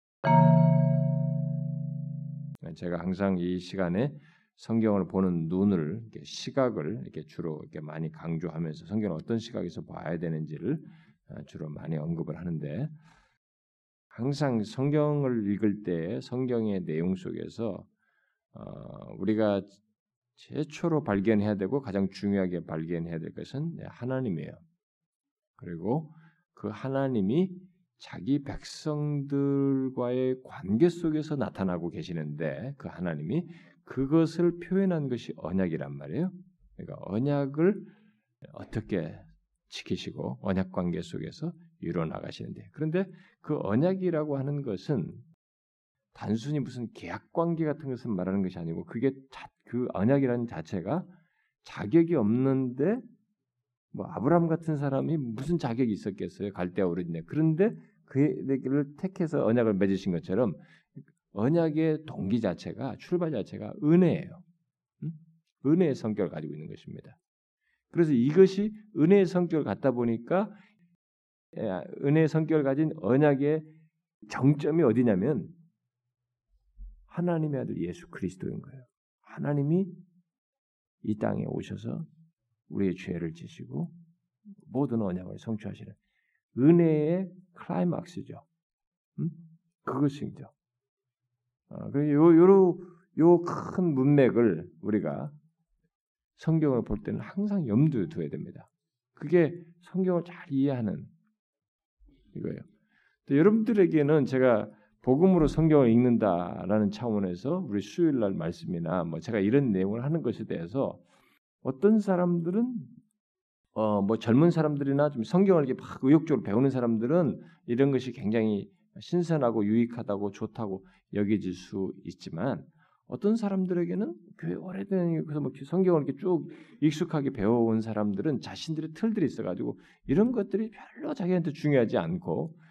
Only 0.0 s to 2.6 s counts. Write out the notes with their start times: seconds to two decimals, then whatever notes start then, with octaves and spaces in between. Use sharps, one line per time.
0.24 C#3 E3 A#3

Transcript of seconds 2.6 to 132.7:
제가 항상 이 시간에 성경을 보는 눈을 시각을 이렇게 주로 이렇게 많이 강조하면서 성경을 어떤 시각에서 봐야 되는지를 어, 주로 많이 언급을 하는데 항상 성경을 읽을 때 성경의 내용 속에서 어, 우리가 최초로 발견해야 되고 가장 중요하게 발견해야 될 것은 하나님이에요. 그리고 그 하나님이 자기 백성들과의 관계 속에서 나타나고 계시는데 그 하나님이 그것을 표현한 것이 언약이란 말이에요. 그러니까 언약을 어떻게 지키시고 언약 관계 속에서 이루어 나가시는데 그런데 그 언약이라고 하는 것은 단순히 무슨 계약 관계 같은 것을 말하는 것이 아니고 그게 자, 그 언약이라는 자체가 자격이 없는데 뭐 아브라함 같은 사람이 무슨 자격이 있었겠어요? 갈대아 오르네. 그런데 그를 택해서 언약을 맺으신 것처럼 언약의 동기 자체가 출발 자체가 은혜예요. 음? 은혜의 성격을 가지고 있는 것입니다. 그래서 이것이 은혜의 성격을 갖다 보니까 은혜의 성격을 가진 언약의 정점이 어디냐면 하나님의 아들 예수 그리스도인 거예요. 하나님이 이 땅에 오셔서 우리의 죄를 지시고 모든 언약을 성취하시는 은혜의 클라이막스죠. 음? 그것이죠. 어, 요, 요, 요큰 문맥을 우리가 성경을 볼 때는 항상 염두에 둬야 됩니다. 그게 성경을 잘 이해하는 이거예요. 여러분들에게는 제가 복음으로 성경을 읽는다라는 차원에서 우리 수요일 날 말씀이나 뭐 제가 이런 내용을 하는 것에 대해서 어떤 사람들은 어 뭐 젊은 사람들이나 좀 성경을 이렇게 막 의욕적으로 배우는 사람들은 이런 것이 굉장히 신선하고 유익하다고 좋다고 여겨질 수 있지만 어떤 사람들에게는 교회 오래된 그래서 뭐 성경을 이렇게 쭉 익숙하게 배워온 사람들은 자신들의 틀들이 있어가지고 이런 것들이 별로 자기한테 중요하지 않고